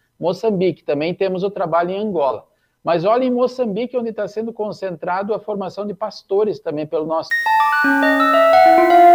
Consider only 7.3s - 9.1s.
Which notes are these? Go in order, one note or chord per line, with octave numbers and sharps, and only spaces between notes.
A#6
A5
D6
F#6
C#4
D#5
E6
E5
F#5
E4
F4
F5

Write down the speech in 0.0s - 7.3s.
Moçambique, também temos o trabalho em Angola. Mas olhem em Moçambique, onde está sendo concentrado a formação de pastores também pelo nosso